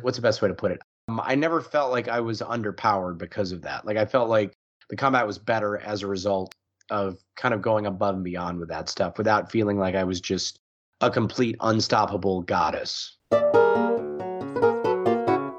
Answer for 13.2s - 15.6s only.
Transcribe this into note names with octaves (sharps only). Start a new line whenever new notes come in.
D#2 D5 E5
G3 G#4 A#4
A#3
D2
F#3
C#3
B4
A#3 G#4 A#4
F#3 A4 B4
A#3 F4 G4
C#3 E4 F#4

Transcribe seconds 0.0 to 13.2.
What's the best way to put it? Um, I never felt like I was underpowered because of that. Like, I felt like the combat was better as a result of kind of going above and beyond with that stuff without feeling like I was just a complete unstoppable goddess.